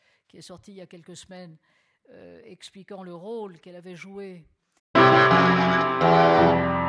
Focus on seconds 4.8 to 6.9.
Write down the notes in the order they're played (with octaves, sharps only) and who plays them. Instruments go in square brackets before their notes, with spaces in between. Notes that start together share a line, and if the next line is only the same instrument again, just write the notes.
[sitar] A2 [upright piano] C3 G3 C4 E4
[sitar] A2
F2
E2
[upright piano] F2 C3 G3